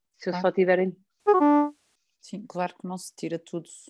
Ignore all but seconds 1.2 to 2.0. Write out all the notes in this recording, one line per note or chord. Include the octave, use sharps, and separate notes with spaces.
G#4
F#4
D4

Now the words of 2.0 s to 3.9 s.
Sim, claro que não se tira tudo